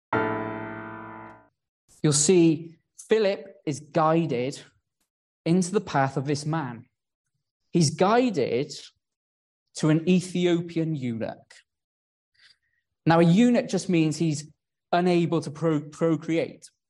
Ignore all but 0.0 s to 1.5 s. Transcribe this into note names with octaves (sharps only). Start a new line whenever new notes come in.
A#1 A2 A4 F6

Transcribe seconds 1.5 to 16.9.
you'll see Philip is guided into the path of this man. He's guided to an Ethiopian eunuch. Now, a eunuch just means he's unable to pro- procreate,